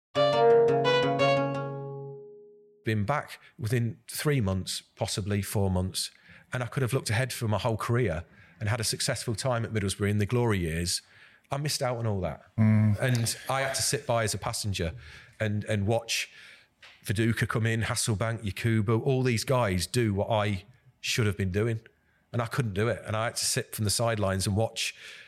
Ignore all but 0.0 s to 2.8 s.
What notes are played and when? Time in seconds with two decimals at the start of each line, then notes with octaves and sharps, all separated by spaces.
0.15 C#3 D5
0.33 A#3
0.50 E3
0.68 C#3
0.85 C#4 B4
1.02 C#3
1.19 C#3 C#5
1.37 C#4
1.54 C#4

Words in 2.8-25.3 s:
been back within three months, possibly four months, and I could have looked ahead for my whole career and had a successful time at Middlesbrough in the glory years. I missed out on all that, mm. and I had to sit by as a passenger and and watch Viduka come in, Hasselbaink, Yakubu, all these guys do what I should have been doing, and I couldn't do it, and I had to sit from the sidelines and watch,